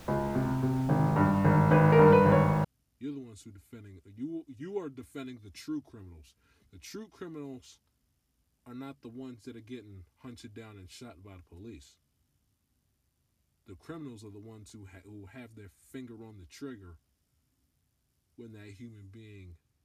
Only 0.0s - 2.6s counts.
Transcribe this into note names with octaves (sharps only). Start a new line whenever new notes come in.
C#2
C3
C3
G#1
G2
G#1
G#1 B4
A#4
G2
B4
G#1
C#5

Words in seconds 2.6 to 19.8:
You're the ones who defending you you are defending the true criminals. The true criminals are not the ones that are getting hunted down and shot by the police. The criminals are the ones who ha- who have their finger on the trigger when that human being